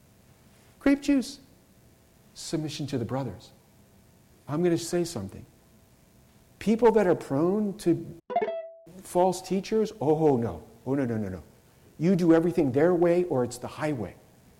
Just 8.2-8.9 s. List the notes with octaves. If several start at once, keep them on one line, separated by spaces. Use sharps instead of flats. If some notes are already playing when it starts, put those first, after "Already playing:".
B4
F5
A4
E5